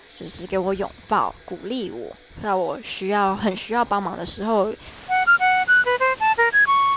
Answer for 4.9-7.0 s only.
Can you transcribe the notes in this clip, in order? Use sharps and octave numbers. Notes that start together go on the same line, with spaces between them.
F#5
F6
F#5
F#6
B4
C5
A5
A#4
G#6
C#6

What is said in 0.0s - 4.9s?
就是给我拥抱、鼓励我。在我需要很需要帮忙的时候，